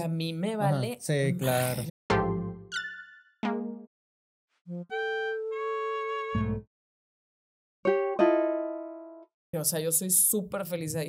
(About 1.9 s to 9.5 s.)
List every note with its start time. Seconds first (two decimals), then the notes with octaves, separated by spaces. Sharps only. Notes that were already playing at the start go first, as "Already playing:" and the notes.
2.10 A1 G#2 F3 G4 A4 C6
2.72 F6 F#6 A6
3.43 G#3 A#3
4.67 F3
4.91 A4 G5
5.52 C#5
6.35 B1 G#2 A3
7.85 G4 C#5
8.19 E4 F4 A4 D#5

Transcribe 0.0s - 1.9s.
Y a mí me vale. Sí, claro.